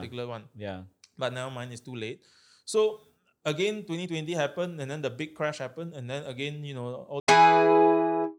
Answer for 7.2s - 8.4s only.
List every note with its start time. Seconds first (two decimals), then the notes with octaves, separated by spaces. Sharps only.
7.28 E3 E4 G#4 B4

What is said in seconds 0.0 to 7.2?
particular one. Yeah. But now mine is too late. So again, 2020 happened, and then the big crash happened, and then again, you know, all